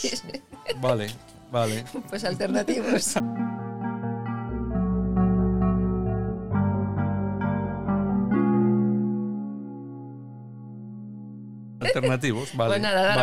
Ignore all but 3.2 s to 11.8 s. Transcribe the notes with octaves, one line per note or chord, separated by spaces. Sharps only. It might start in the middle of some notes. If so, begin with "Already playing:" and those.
Already playing: A#2 G3 A#3
G3 A#3
A#2
G3 A#3
A#2
G3 A#3
B1
A2 F#3
B1
A2 F#3
B1
A2 F#3
B1
A2 F#3
A1
G2 D3 G3 A#3
A1
G2 D3 G3 A#3
A1
G2 D3 G3 A#3
A1
G2 D3 G3 A#3
B2
G#3 C#4 F4
B2